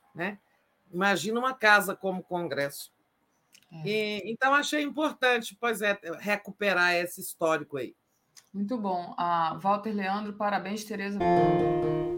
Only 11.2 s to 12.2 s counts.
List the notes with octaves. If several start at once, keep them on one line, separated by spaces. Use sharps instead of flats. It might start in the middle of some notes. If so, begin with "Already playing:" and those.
Already playing: F2 F4
D#3
D#3
D#3